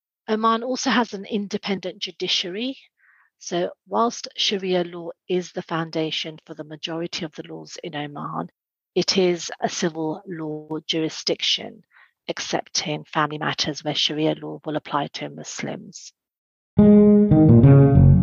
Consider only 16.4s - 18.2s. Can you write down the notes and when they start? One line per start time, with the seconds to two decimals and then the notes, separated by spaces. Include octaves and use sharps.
16.79 G#3
17.31 D#3
17.49 A#2
17.63 C#3
17.95 F#1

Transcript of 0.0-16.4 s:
Oman also has an independent judiciary. So, whilst Sharia law is the foundation for the majority of the laws in Oman, it is a civil law jurisdiction, except in family matters where Sharia law will apply to Muslims.